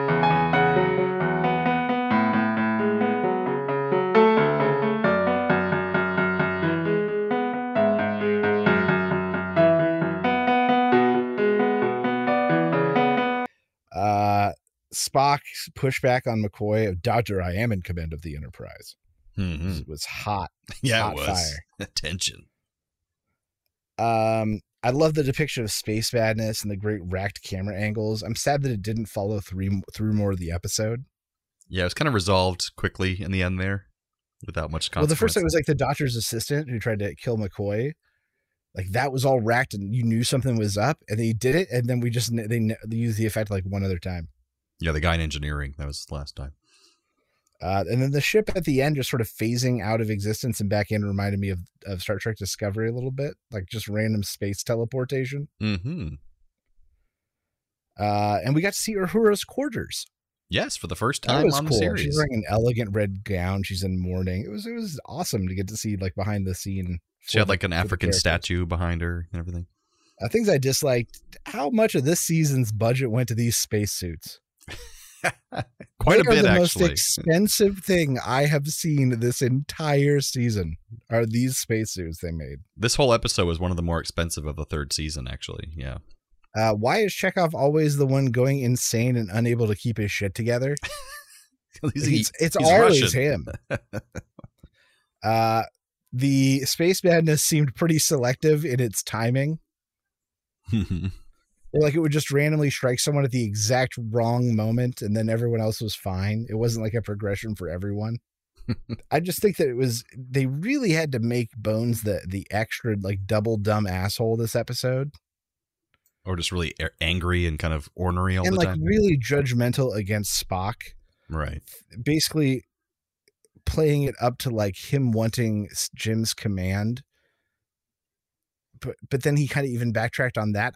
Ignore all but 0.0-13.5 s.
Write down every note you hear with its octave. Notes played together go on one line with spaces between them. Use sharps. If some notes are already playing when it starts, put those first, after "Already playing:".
Already playing: C#3
E2
G#5
E2
C#3 F#5
F#3
F#3
E2
B3
B3
B3
A2
A2
A2
G#3
B3
F#3
C#3
C#3
F#3
A3 A4
D2
C#3
A3
F#2 D5
B3
F#2
F#2
F#2
F#2
F#2
E3
G#3
G#3
B3
B3
G#2 E5
G#2
G#3
G#2
F#2
F#2
F#2
F#2
E3 E5
E3
F#2
B3
B3
B3
B2
B2
G#3
B3
B2
B3
B3 D5
E3
C#3
B3
B3